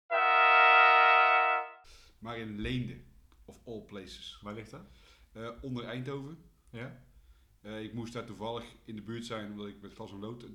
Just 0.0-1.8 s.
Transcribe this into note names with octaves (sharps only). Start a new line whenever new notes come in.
F4 A#4 D#5 E5 F#5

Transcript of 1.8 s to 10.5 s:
maar in Leende. Of all places. Waar ligt dat? Eh, onder Eindhoven. Ja. Eh, ik moest daar toevallig in de buurt zijn, omdat ik met glas en lood